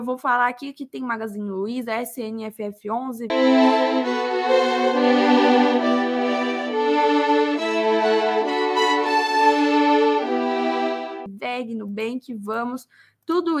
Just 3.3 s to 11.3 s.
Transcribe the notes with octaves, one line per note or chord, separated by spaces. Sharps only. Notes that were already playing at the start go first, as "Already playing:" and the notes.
Already playing: C4 E4 A4
A5
B3 F#4 A4 B4
C5
B3 D4 G4
B3 E4 G4 D5
D5
D4 A4
A3 E4 A4 E5
F#5
D4 F#4 A4 B5
B5
A5
D4 A4
B3 E4 G4